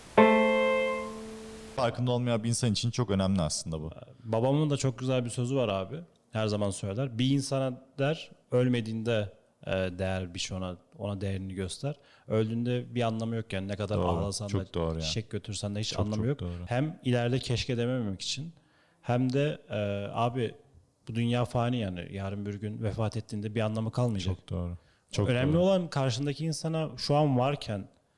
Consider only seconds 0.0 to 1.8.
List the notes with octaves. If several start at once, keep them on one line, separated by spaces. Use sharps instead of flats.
A3 C5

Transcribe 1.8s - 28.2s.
farkında olmayan bir insan için çok önemli aslında bu. Babamın da çok güzel bir sözü var abi. Her zaman söyler. Bir insana der ölmediğinde e, değer bir şey ona ona değerini göster. Öldüğünde bir anlamı yok yani ne kadar Doğru, ağlasan da doğru yani. çiçek götürsen de hiç Çok, anlamı çok yok. doğru. Hem ileride keşke demememek için hem de e, abi bu dünya fani yani yarın bir gün vefat ettiğinde bir anlamı kalmayacak. Çok doğru. Çok Önemli doğru. olan karşındaki insana şu an varken